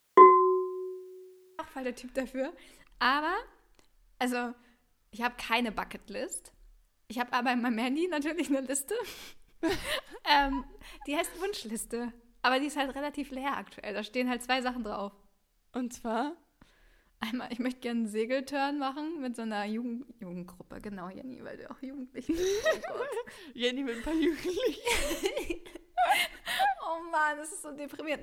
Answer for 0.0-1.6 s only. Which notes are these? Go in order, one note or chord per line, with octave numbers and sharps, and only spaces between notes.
F#4